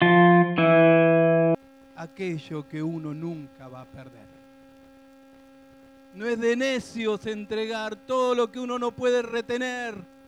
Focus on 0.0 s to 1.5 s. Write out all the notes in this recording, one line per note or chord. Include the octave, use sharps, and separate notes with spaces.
F3 F4
E3 E4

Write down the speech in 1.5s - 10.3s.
aquello que uno nunca va a perder. No es de necios entregar todo lo que uno no puede retener,